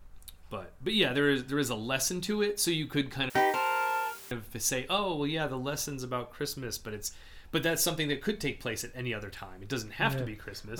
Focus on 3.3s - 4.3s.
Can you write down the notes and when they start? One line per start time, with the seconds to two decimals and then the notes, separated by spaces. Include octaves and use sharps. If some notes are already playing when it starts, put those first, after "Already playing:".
3.35 D#4 G4 B4
3.54 A#4 C5 A5